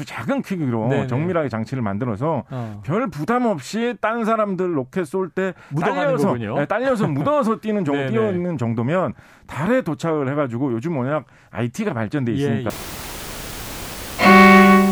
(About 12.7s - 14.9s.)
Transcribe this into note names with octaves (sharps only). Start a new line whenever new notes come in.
G3 F#4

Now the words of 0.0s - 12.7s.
작은 크기로 네네. 정밀하게 장치를 만들어서 어. 별 부담 없이 딴 사람들 로켓 쏠때 딸려서 네, 딸려서 묻어서 뛰는 정도 뛰어있는 정도면 달에 도착을 해가지고 요즘 워낙 IT가 발전돼 있으니까